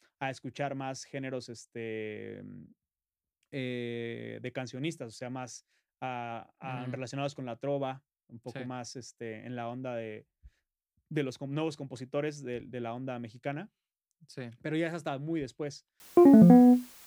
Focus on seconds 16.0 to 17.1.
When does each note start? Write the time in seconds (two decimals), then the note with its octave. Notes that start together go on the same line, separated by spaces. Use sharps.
16.17 F4
16.25 C#4
16.34 A3
16.42 F3
16.50 B3